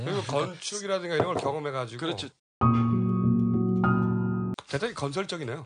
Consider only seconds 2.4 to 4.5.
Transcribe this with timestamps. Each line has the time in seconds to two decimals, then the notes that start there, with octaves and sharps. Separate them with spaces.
2.61 A#2 C#6 D#6
2.92 F#3
3.23 A#2
3.53 F#3
3.84 A#2 D#6 F6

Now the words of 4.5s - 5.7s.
대단히 건설적이네요.